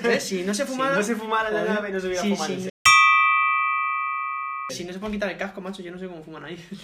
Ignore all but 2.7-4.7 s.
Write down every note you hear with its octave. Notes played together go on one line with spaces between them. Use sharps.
C#6 D#6 B6 D7 E7 G7